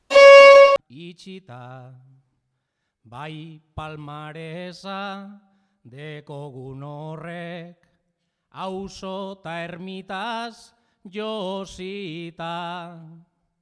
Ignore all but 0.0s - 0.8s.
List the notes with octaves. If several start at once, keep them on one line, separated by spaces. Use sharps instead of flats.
C#5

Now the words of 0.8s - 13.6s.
itxita, bai palmaresa dekogun horrek, auzo ta ermitaz josita,